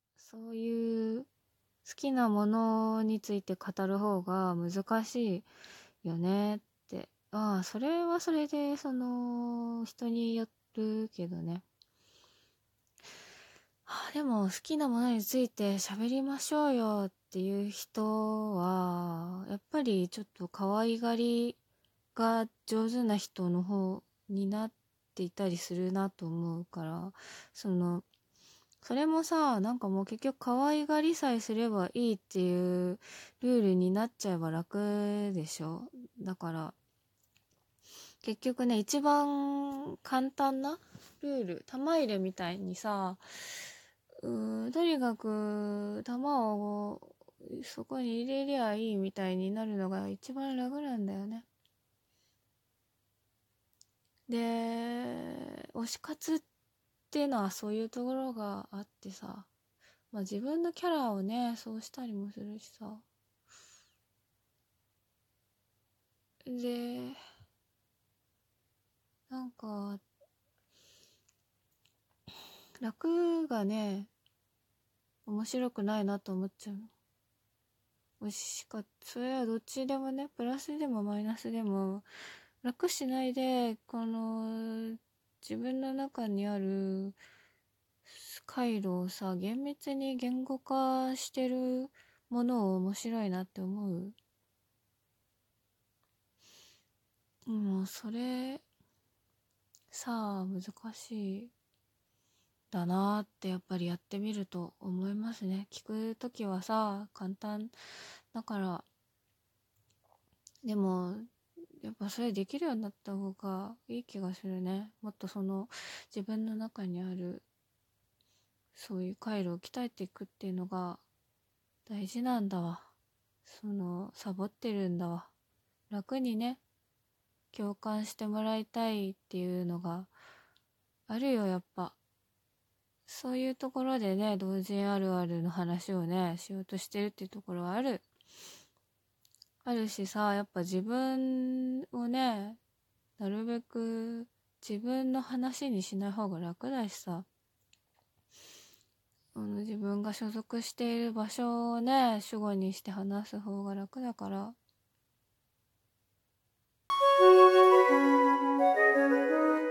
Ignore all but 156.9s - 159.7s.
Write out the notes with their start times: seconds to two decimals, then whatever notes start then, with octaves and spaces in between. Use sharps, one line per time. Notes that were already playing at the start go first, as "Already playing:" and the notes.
Already playing: C#6
157.00 C#5
157.17 F#4
157.35 C#5
157.52 F#4
157.65 C#6
157.69 B4 B5
157.88 C#4
158.04 B4
158.22 C#4
158.39 C#4
158.58 C#5 F#5
158.75 G#4 D#5
158.93 C#4 C#5
159.10 B4
159.28 D#4
159.45 B4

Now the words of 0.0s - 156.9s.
そういう好きなものについて語る方が難しいよねって。ああ、それはそれで、その、人によるけどね。あでも好きなものについて喋りましょうよっていう人は、やっぱりちょっと可愛がりが上手な人の方になっていたりするなと思うから、その、それもさ、なんかもう結局可愛がりさえすればいいっていうルールになっちゃえば楽でしょ？だから、結局ね、一番簡単なルール、玉入れみたいにさ、うーんとにかく、玉をそこに入れりゃいいみたいになるのが一番楽なんだよね。で、推し活っっていうのはそういうところがあってさ、まあ自分のキャラをね、そうしたりもするしさ。で、なんか、楽がね、面白くないなと思っちゃうの。しか。それはどっちでもね、プラスでもマイナスでも、楽しないで、この、自分の中にある回路をさ、厳密に言語化してるものを面白いなって思う。もう、それ、さあ、難しい。だなーってやっぱりやってみると思いますね。聞くときはさ、簡単だから、でも、やっぱそれできるようになった方がいい気がするね。もっとその自分の中にあるそういう回路を鍛えていくっていうのが大事なんだわ。その、サボってるんだわ。楽にね、共感してもらいたいっていうのがあるよ、やっぱ。そういうところでね、同人あるあるの話をね、しようとしてるっていうところはある。あるしさ、やっぱ自分をね、なるべく自分の話にしない方が楽だしさ、あの自分が所属している場所をね、主語にして話す方が楽だから、